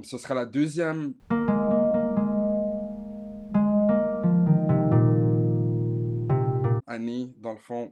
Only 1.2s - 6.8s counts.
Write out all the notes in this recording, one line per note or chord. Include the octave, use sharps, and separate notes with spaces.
A#3
G#3
A#3
A#3
G#3
G#3
A#3
F3
D#3
C3
A#2
C3
A#2